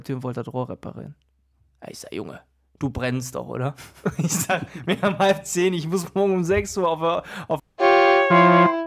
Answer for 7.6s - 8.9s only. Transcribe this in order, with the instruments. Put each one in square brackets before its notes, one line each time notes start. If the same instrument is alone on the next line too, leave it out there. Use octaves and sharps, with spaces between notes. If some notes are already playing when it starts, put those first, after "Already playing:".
[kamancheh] F4 G4 [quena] C#5
[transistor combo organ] F3 [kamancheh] E4 [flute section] C5 G5 C6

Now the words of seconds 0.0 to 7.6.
Tür und wollte das Rohr reparieren. Ja, Ich sag, Junge, du brennst doch, oder? Ich sag, wir haben halb zehn, ich muss morgen um sechs Uhr auf der, auf